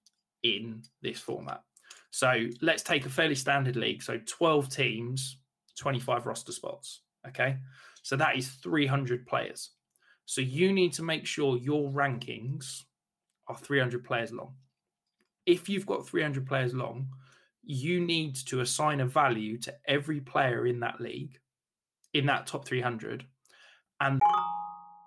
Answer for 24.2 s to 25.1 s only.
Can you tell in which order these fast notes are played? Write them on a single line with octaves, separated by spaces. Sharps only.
G#5 C6 C#6 D#6 A#5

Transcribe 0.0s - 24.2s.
in this format. So let's take a fairly standard league. So 12 teams, 25 roster spots. Okay. So that is 300 players. So you need to make sure your rankings are 300 players long. If you've got 300 players long, you need to assign a value to every player in that league, in that top 300, and